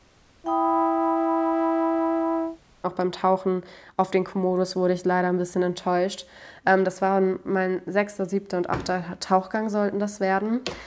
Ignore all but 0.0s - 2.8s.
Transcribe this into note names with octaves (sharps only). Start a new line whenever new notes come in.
E4 G5 B5 D#6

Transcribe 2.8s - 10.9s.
Auch beim Tauchen auf den Komodos wurde ich leider ein bisschen enttäuscht. Ähm, das waren mein sechster, siebter und achter Tauchgang sollten das werden.